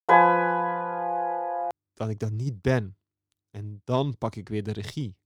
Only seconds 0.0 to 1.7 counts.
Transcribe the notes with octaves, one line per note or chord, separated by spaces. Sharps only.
F3 B4 G#5